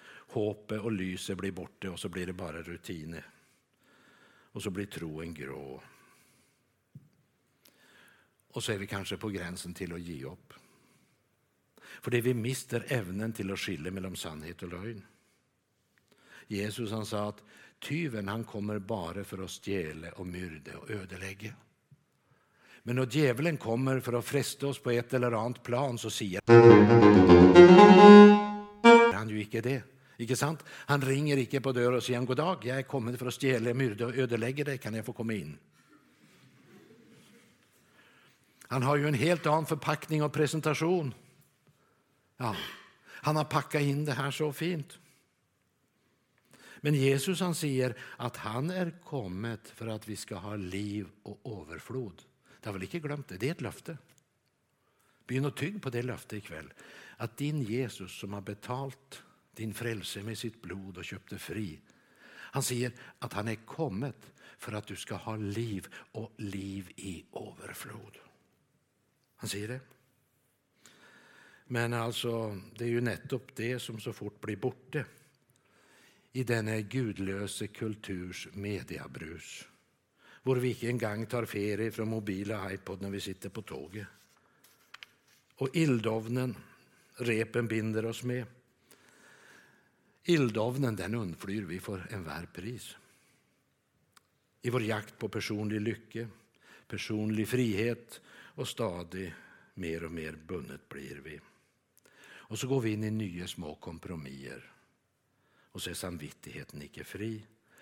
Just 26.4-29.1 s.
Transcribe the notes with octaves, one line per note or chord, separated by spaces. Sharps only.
A#2
A#2
G#2
A#2
G#2
F#2
F2
F#2
F3
F#3
G#3
F#3
G#3
A#3